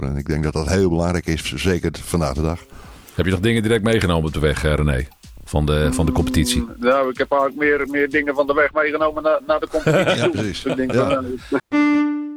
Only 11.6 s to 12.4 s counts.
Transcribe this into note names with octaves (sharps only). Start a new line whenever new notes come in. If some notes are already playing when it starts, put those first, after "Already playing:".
D4